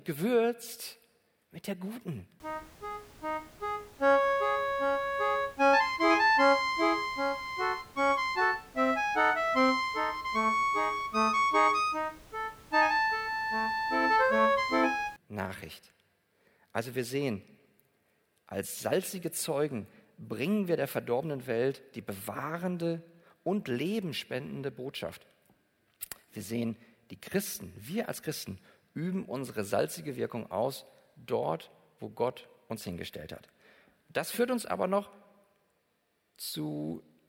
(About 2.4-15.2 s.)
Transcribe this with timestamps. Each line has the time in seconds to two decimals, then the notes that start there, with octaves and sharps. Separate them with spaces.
2.43 D#4
2.82 G#4
3.23 D#4
3.62 G#4
4.01 C#4 C#5
4.41 G#4
4.80 C#4
5.20 G#4
5.59 C#4 G#5
5.73 A5
5.80 C6
6.00 E4 G#4 C6
6.09 G#5
6.19 A5
6.38 C#4 C6
6.78 E4 G#4
7.18 C#4
7.58 F#4 A4
7.97 C#4 C#6
8.17 C6
8.36 F#4 A4 A5
8.76 C4 E5
8.96 G#5
9.16 D#4 A4 F#5
9.36 E5
9.55 C4 C6
9.95 D#4 A4
10.24 C6
10.34 A3 C#6
10.75 D#4 G#4
11.14 A3 D#6
11.33 C#6
11.53 D#4 G#4 C#6
11.74 D#6
11.94 D#4
12.33 A4
12.72 D#4 A5
12.81 G#5
12.89 A5
13.12 A4
13.52 A3
13.91 C4 E4 A4
14.10 A4
14.19 C5
14.30 A3 C#5
14.57 C6
14.71 C4 E4 A4
14.83 G#5